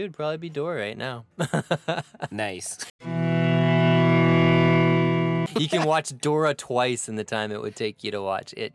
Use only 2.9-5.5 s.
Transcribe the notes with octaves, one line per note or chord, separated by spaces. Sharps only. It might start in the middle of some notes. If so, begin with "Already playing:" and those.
B2 E3